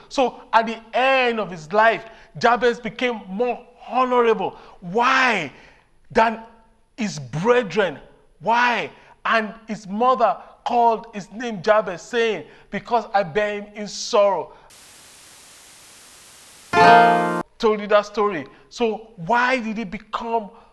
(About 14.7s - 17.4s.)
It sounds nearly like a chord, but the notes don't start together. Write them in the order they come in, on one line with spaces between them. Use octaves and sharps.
F4 A4 F3 D#4 A#3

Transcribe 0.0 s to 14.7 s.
So at the end of his life, Jabez became more honorable. Why? Than his brethren. Why? And his mother called his name Jabez, saying, Because I bear him in sorrow.